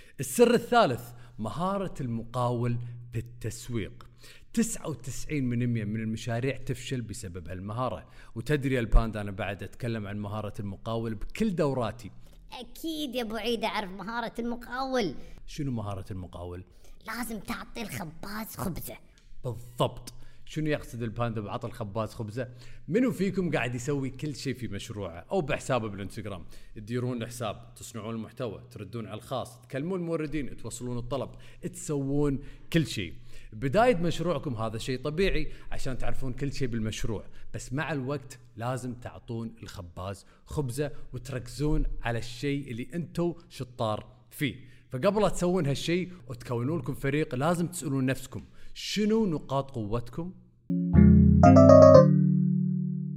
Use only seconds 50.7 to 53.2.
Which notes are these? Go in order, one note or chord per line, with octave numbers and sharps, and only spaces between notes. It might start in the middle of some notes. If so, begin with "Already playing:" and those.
Already playing: F3 C#4
E2 C#3 F3 G#3
G2 D#3 G3 C4 D#5 F5
D5 E5
C#5 D#5
C#5 D#5
D3 F#3 C5 D5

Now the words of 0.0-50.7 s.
السر الثالث مهارة المقاول بالتسويق. 99% من المشاريع تفشل بسبب هالمهارة. وتدري يا الباندا أنا بعد أتكلم عن مهارة المقاول بكل دوراتي. أكيد يا أبو عيد أعرف مهارة المقاول. شنو مهارة المقاول؟ لازم تعطي الخباز خبزة. بالضبط. شنو يقصد الباندا بعطى الخباز خبزة؟ منو فيكم قاعد يسوي كل شيء في مشروعه أو بحسابه بالإنستغرام؟ تديرون الحساب، تصنعون المحتوى، تردون على الخاص، تكلمون الموردين، توصلون الطلب، تسوون كل شيء. بداية مشروعكم هذا شيء طبيعي عشان تعرفون كل شيء بالمشروع، بس مع الوقت لازم تعطون الخباز خبزة وتركزون على الشيء اللي أنتم شطار فيه. فقبل لا تسوون هالشيء وتكونون لكم فريق لازم تسألون نفسكم شنو نقاط قوتكم